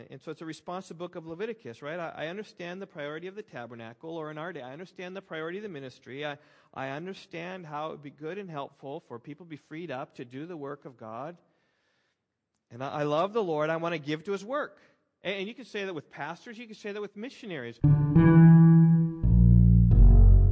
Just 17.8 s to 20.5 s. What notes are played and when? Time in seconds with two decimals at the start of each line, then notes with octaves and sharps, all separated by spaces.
17.84 D3
18.16 E3
19.23 A#1
19.91 F#1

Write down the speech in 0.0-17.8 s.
And, and so it's a response to book of Leviticus, right? I, I, understand the priority of the tabernacle, or in our day, I understand the priority of the ministry. I, I understand how it would be good and helpful for people to be freed up to do the work of God. And I, I love the Lord. I want to give to his work. And, and you can say that with pastors, you can say that with missionaries.